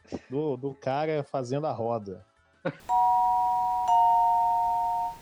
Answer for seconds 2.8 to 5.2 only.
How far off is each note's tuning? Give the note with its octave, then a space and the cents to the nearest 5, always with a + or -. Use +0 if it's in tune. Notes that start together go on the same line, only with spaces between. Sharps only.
F#5 +0 A#5 +40
F5 +45 A#5 -20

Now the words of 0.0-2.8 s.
do, do cara fazendo a roda.